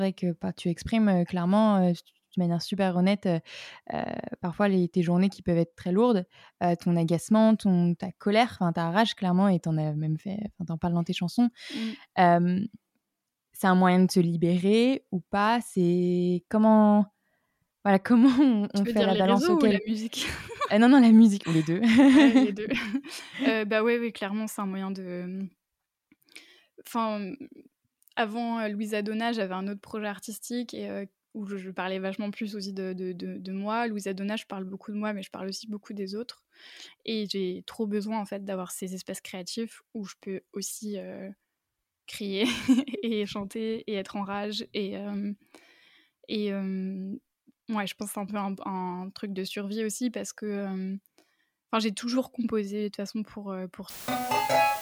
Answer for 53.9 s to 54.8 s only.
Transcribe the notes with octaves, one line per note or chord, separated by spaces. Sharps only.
B3
G#4 A5
C#5 E5 G#5